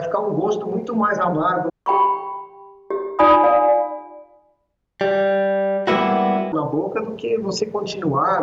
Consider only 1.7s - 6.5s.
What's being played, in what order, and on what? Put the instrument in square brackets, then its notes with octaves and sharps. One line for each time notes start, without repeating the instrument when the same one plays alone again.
[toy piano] G4 G5 B5 C#6
G4
D#4 F4 D5 G#5 B5 D#6
D5 F5 G#5
[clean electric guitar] G3
G3 G#3 A#3 B3 E4 F#4